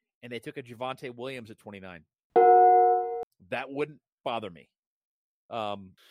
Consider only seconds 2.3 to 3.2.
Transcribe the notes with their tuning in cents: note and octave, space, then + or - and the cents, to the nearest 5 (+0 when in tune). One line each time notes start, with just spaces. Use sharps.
F#4 -20 A#4 +0 F#5 -25